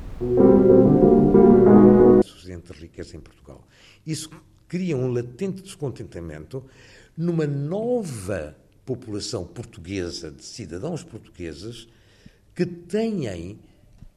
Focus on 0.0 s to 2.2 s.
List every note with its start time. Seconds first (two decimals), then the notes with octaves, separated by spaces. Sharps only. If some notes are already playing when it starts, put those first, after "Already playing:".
0.20 B2
0.37 G3 C4
0.53 B2
0.69 G3 C4
0.85 D3
1.02 G3 A#3
1.18 D3
1.34 G3 A#3
1.50 B2
1.66 G#3 B3 D#4 F#4
1.83 B2
1.99 G#3 B3 D#4 F#4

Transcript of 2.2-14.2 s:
suficiente riqueza em Portugal. Isso cria um latente descontentamento numa nova população portuguesa, de cidadãos portugueses, que têm